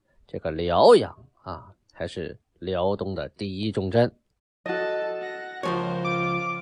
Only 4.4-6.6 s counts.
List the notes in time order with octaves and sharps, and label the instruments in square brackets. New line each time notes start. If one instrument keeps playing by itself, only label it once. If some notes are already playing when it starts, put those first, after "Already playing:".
[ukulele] F#4 D#5 [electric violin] A4 A5
[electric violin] F#5 A#6
[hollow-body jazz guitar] C#2 F3 C#5 [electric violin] A#4 C5
[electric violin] F4 [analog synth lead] D6